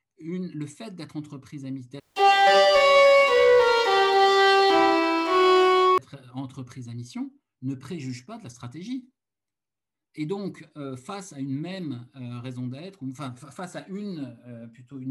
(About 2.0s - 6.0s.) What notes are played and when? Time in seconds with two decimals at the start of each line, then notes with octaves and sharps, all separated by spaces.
2.18 G4
2.46 D5
2.75 C#5
3.31 B4
3.59 A#4
3.88 G4
4.16 G4
4.73 E4
5.30 F#4